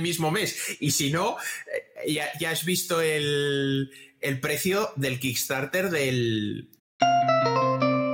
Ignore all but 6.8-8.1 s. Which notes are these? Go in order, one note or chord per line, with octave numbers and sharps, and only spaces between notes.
C3 F5
C3
E5
C3 A#4
C5
C3
C4 D5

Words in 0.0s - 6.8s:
mismo mes. Y si no, eh, ya, has visto el, el precio del Kickstarter del,